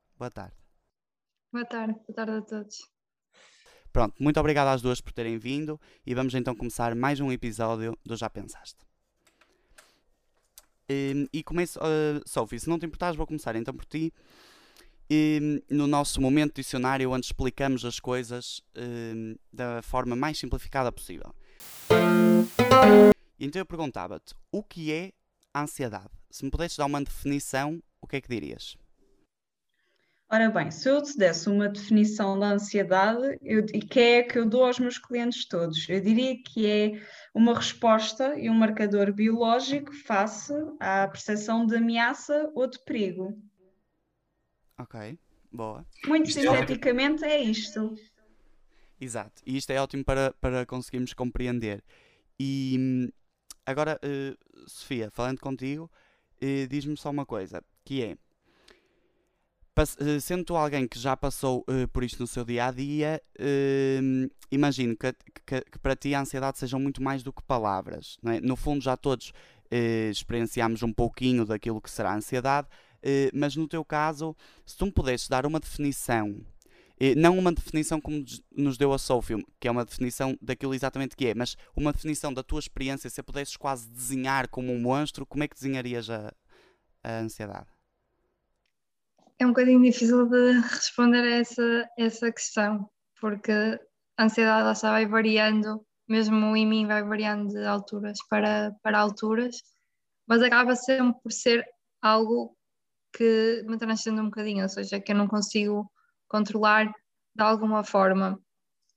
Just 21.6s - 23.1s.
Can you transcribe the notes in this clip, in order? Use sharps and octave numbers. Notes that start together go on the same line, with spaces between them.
F3 A3
B3
C4
G#3 B3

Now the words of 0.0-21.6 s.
Boa tarde. Boa tarde, boa tarde a todos. Pronto, muito obrigado às duas por terem vindo e vamos então começar mais um episódio do Já Pensaste. Um, e começo, uh, Sophie, se não te importares, vou começar então por ti. E, no nosso momento dicionário, onde explicamos as coisas uh, da forma mais simplificada possível.